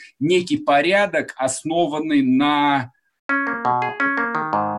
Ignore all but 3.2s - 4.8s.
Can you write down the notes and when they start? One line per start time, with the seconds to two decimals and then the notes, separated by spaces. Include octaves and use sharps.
3.29 C#4
3.47 A#3
3.65 B2
3.82 G#4
4.00 C#4
4.17 A#3
4.35 D#3
4.53 G#2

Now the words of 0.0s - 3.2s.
некий порядок, основанный на